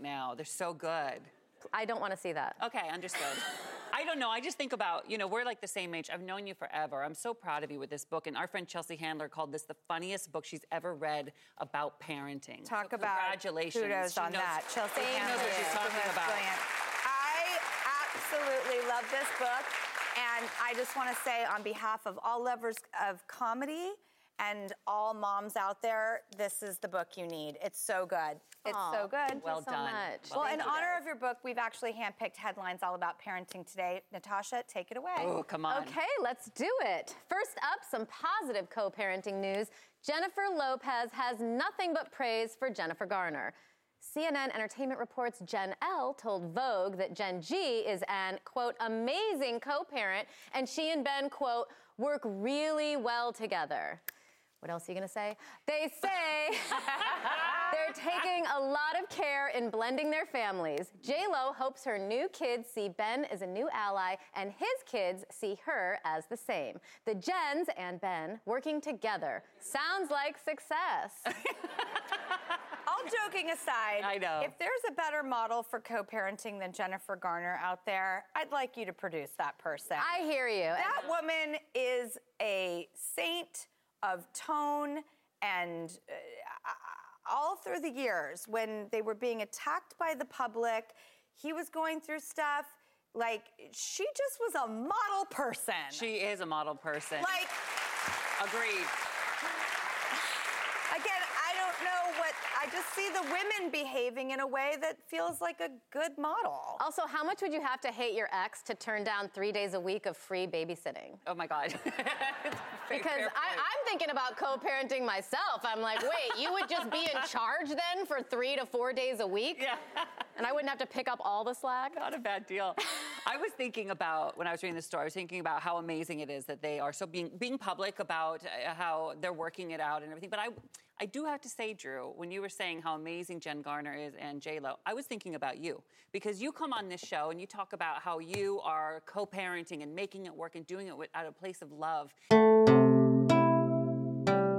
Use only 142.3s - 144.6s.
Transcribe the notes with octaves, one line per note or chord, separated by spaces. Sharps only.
A3
C3
E4
G3